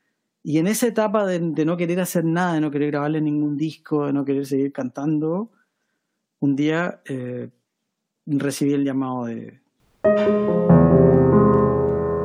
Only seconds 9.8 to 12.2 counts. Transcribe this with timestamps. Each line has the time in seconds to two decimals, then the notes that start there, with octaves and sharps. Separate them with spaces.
10.04 G#3 D#5
10.26 G#3
10.48 F3
10.69 E2
10.90 C3
11.12 C3
11.33 G#3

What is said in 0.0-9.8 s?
Y en esa etapa de, no querer hacer nada, de no querer grabarle ningún disco, de no querer seguir cantando, un día eh, recibí el llamado de,